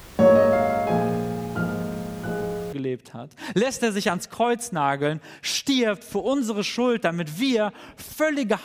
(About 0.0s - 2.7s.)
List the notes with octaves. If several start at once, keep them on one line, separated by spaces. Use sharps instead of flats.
G#2 F#3 A#3 C#5
D#5
F5
F5
A#2 F3 G#3 G#5
G#2 F3 A#3 F6
G#2 F3 G#3 F#6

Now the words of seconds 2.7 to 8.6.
gelebt hat, lässt er sich ans Kreuz nageln, stirbt für unsere Schuld, damit wir völlige